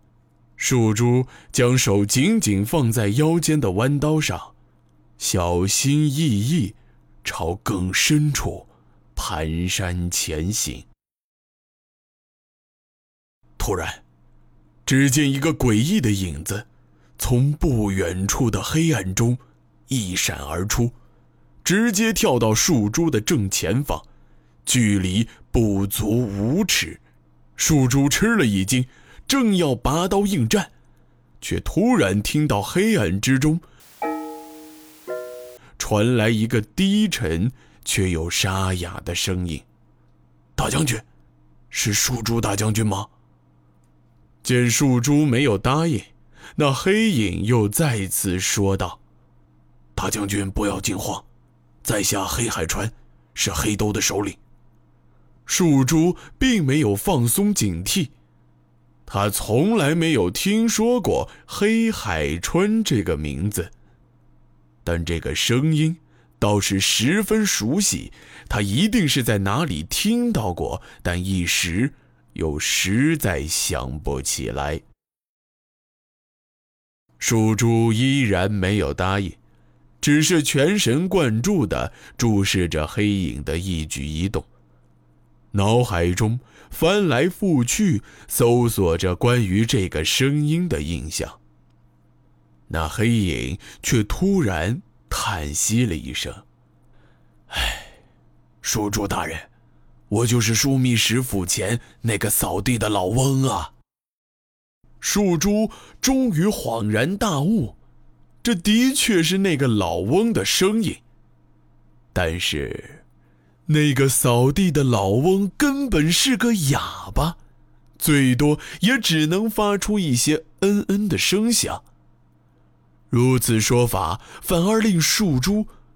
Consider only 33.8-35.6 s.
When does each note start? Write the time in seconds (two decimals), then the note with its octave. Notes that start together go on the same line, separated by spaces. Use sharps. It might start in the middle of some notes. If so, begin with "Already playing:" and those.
34.02 D#4 A#4 E5 G#5
35.08 F#4 B4 D#5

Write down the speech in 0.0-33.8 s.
树珠将手紧紧放在腰间的弯刀上，小心翼翼朝更深处蹒跚前行。突然，只见一个诡异的影子从不远处的黑暗中一闪而出。直接跳到树珠的正前方，距离不足五尺。树珠吃了一惊，正要拔刀应战，却突然听到黑暗之中